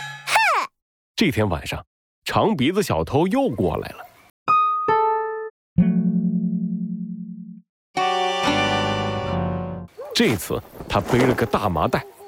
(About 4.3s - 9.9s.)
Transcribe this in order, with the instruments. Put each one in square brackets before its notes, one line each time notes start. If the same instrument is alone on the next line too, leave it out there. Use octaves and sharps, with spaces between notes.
[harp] D#6
A4
[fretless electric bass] F3 F#3 A3
[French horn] F#3 [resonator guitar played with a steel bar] F#4 [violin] G4 D5
[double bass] G#1 [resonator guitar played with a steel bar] G3 B3 D4
[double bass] F#1 F3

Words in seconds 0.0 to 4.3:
哼！这天晚上，长鼻子小偷又过来了。